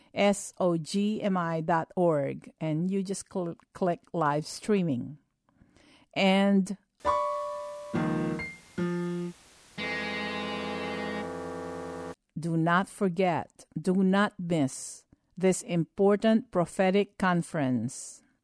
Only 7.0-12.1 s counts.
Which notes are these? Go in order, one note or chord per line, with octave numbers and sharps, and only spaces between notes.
D5 B5 C#6
C#2 D#3 F3 A#3
C7
F3
F2 E3 G#3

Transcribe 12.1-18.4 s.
do not forget, do not miss this important prophetic conference